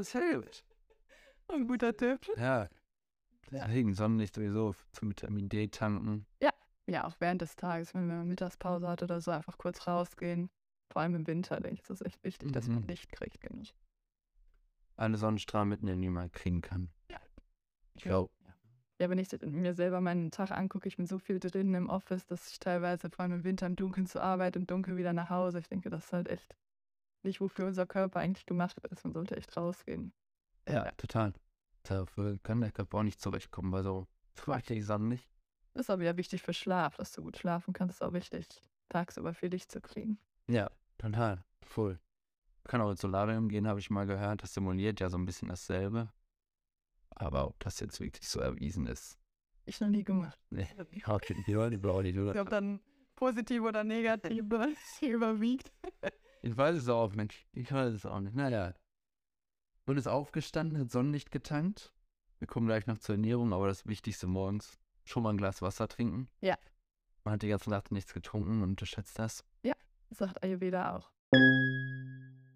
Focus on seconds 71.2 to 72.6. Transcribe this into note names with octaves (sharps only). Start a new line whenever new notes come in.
C3 G#6